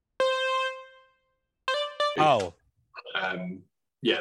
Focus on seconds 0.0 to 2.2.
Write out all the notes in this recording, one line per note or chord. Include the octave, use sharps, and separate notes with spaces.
C5
C5
D5
D5